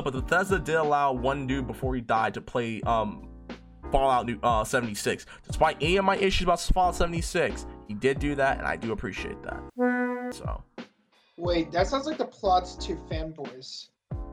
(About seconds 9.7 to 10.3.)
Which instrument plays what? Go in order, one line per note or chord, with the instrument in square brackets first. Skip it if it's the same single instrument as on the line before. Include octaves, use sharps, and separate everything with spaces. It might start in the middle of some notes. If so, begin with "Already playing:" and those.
[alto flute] B3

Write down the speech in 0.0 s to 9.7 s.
But Bethesda did allow one dude before he died to play um, Fallout New uh 76. Despite any of my issues about Fallout 76, he did do that, and I do appreciate that.